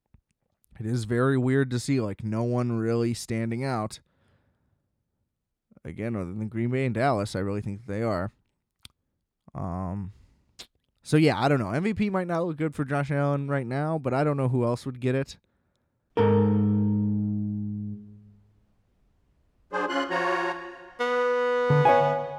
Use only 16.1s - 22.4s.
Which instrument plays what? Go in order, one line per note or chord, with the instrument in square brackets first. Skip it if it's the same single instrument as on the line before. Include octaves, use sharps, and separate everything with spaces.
[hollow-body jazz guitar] G#2 A4 A#4
[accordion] F#3 D4 G#4 C5
C#4 F4 C6 F#6
F3 F4 F#4 C#5 A#5
[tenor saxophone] B3
[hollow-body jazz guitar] D3
C#5 E5 G#5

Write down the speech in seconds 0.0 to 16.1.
It is very weird to see, like, no one really standing out. Again, other than Green Bay and Dallas, I really think they are. Um, so yeah, I don't know. MVP might not look good for Josh Allen right now, but I don't know who else would get it.